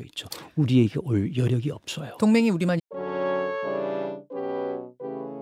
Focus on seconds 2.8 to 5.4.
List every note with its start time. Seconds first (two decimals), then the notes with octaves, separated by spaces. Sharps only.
2.92 F#2 D3 F#3 C#4 A4 C#5
3.62 C#3 E3 G3 D4
4.31 B2 F#3 C#4 G4 B4
4.99 C#3 E3 A3 C#4 G4 B4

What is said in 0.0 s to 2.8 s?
있죠. 우리에게 올 여력이 없어요. 동맹이 우리만